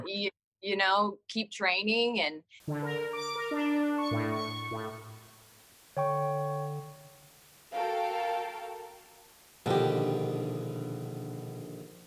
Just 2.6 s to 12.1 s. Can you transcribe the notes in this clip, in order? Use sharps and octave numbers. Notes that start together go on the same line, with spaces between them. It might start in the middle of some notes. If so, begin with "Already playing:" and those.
D3
A#4
D6
A#4
D4
C#6
A2
C#6
A2
D3 C#5 G5 C#6
F#4 A4 A#4 F5 G5
A#1 B2 D3 D#3 G4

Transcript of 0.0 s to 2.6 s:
you, you know, keep training and